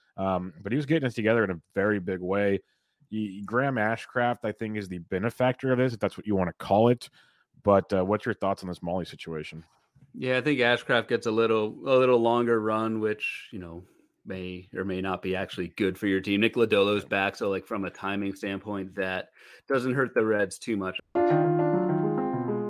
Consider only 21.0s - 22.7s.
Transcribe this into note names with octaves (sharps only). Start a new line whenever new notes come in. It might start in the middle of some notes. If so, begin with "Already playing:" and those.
D4 F4
D#3
D#3
D4
F#3
D#3
G#3
C4
B2
G#3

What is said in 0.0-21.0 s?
Um, but he was getting it together in a very big way. He, Graham Ashcraft, I think, is the benefactor of this, if that's what you want to call it. But uh, what's your thoughts on this Mahle situation? Yeah, I think Ashcraft gets a little a little longer run, which you know may or may not be actually good for your team. Nick Lodolo's back, so like from a timing standpoint, that doesn't hurt the Reds too much.